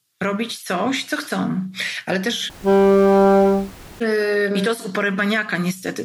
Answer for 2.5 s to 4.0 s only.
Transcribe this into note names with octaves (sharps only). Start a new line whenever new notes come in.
G3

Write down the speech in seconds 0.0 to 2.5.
robić coś, co chcą. Ale też...